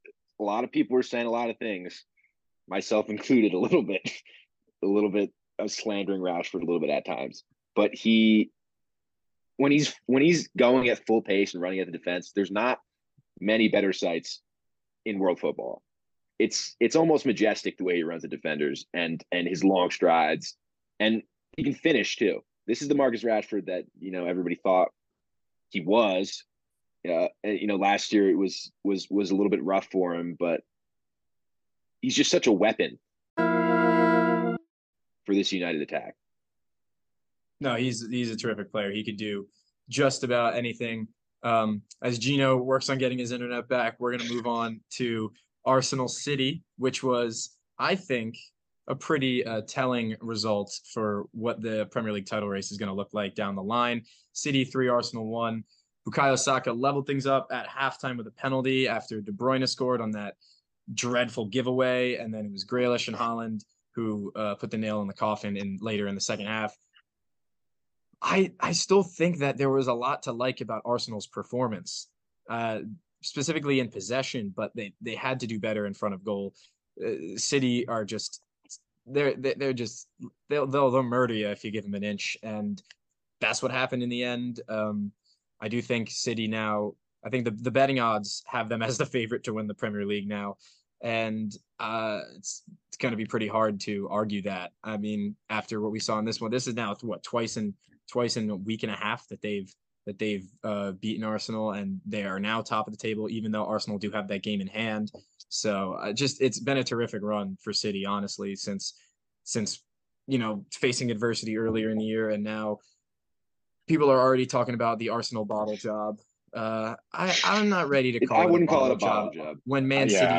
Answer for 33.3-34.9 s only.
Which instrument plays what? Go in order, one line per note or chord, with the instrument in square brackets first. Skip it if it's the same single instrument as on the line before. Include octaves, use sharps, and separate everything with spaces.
[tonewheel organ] F3 A#3 F5 [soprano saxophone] E4